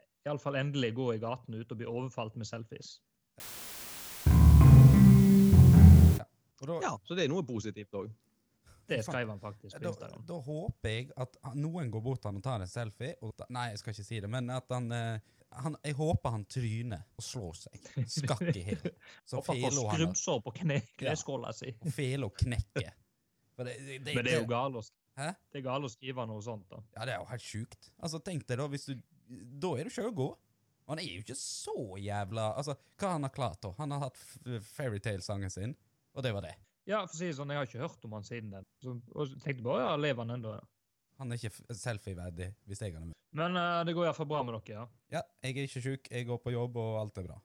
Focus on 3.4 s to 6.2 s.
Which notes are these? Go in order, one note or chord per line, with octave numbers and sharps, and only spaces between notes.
A1 D2
C3 D#3 A3
G3
F2 C3
E2 D#3 G3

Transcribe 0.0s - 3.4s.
iallfall endelig gå i gatene ute og bli overfalt med selfies.